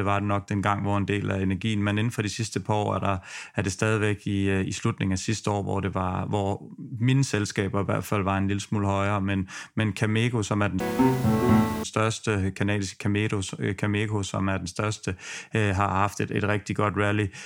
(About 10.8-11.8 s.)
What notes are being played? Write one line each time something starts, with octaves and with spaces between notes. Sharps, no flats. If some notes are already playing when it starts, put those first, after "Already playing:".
Already playing: A2 F#3 B3 E4
C3
E2 A2 D3 A3
B2
A2